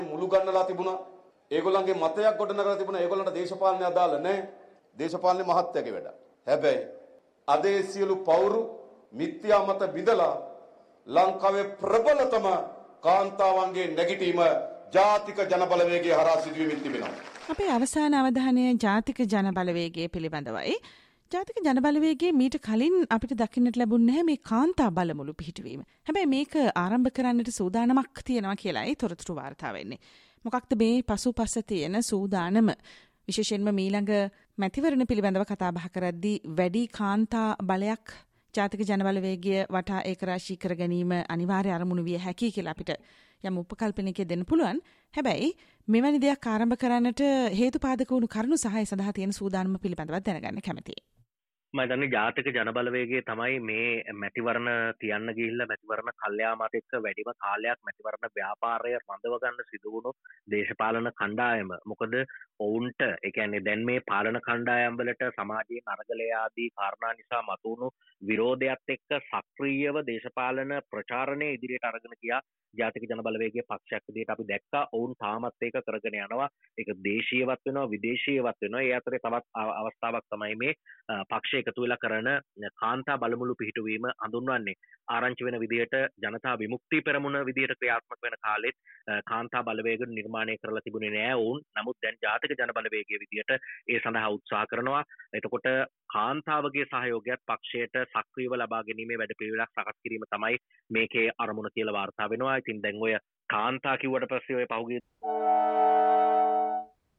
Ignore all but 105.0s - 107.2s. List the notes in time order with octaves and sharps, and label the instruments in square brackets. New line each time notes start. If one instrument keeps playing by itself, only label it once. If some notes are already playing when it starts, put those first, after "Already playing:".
[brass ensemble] A3 D#4 A4 F#5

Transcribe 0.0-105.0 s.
මුළු ගන්නලා තිබුණා. ඒගොල්ලන්ගේ මතයක් ගොඩනගලා තිබුණා. ඒගොල්ලන්ට දේශපාලනය අදාළ නැහැ. දේශපාලනේ මහත්යගේ වැඩ. හැබැයි අද ඒ සියලු පවුරු මිත්‍යා මත බිඳලා ලංකාවේ ප්‍රබලතම කාන්තාවන්ගේ නැගිටීම ජාතික ජනබලවේගයේ හරහා සිදුවෙමින් තිබෙනවා. අපේ අවසාන අවධානය ජාතික ජනබලවේගය පිළිබඳවයි. ජාතික ජනබලවේගේ මීට කලින් අපිට දකින්නට ලැබුණ මේ කාන්තා බලමුළු පිහිටවීම. හැබැයි මේක ආරම්භ කරන්නට සූදානමක් තියෙනවා කියලායි තොරතුරු වාර්තා වෙන්නේ. මොකක්ද මේ පසු පස්ස තියෙන සූදානම විශේෂයෙන්ම මීළඟ මැතිවරණ පිළිබඳව කතා බහ කරද්දී වැඩි කාන්තා බලයක් ජාතික ජනබලවේගය වටා ඒක රාශී කර ගැනීම අනිවාර්ය අරමුණු විය හැකි කියලා අපිට යම් උපකල්පනයක දෙන්න පුළුවන්. හැබැයි මෙවැනි දෙයක් ආරම්භ කරන්නට හේතුපාදක වුණු කරුණු සහය සඳහා තියෙන සූදානම පිළිබඳව දැනගන්න කැමතියි. මදන්න ජාතික ජනබලවේගේ තමයි මේ මැතිවරණ තියන්න ගිල්ල මැතිවරණ කල්්‍යයාමත එක්ක වැඩිම කාලයක් මැතිවරණ ව්‍යාපාරය රඳවගන්න සිදුවුණු දේශපාලන කණ්ඩායම මොකද ඔවුන්ට එකන්නේ දැන් මේ පාලන කණ්ඩායම්වලට සමාජයෙන් අරගලයාදී කාරණා නිසා මතුුණු විරෝධයක්ත් එක්ක සක්‍රීයව දේශපාලන ප්‍රචාරණය ඉදිරියට අරගෙන කියා ජාතික ජනබලවේගේ පක්ෂයක් විදිහට අපි දැක්කා. ඔවුන් තාමත් ඒක කරගෙන යනවා. ඒක දේශීයවත් වෙනවා විදේශීයවත් වෙනවා. ඒ අතරේ තවත් අවස්ථාවක් තමයි මේ පක්ෂ එකතු වෙලා කරන කාන්තා බලමුළු පිහිටුවීම හඳුන්වන්නේ. ආරංචි වෙන විදිහට ජනතා විමුක්ති පෙරමුණ විදිහට ක්‍රියාත්මක වෙන කාලෙත් කාන්තා බලවේග නිර්මාණය කරලා තිබුණේ නෑ ඔවුන් නමුත් දැන් ජාතික ජනබලවේගයේ විදිහට ඒ සඳහා උත්සාහ කරනවා එතකොට කාන්තාවගේ සහයෝගයක් පක්ෂයට සක්‍රීව ලබා ගැනීමේ වැඩ පිළිවෙලක් සකස් කිරීම තමයි මේකේ අරමුණ කියලා වාර්තා වෙනවා. ඉතින් දැන් ඔය කාන්තා කිව්වට පස්සේ ඔය පහුගිය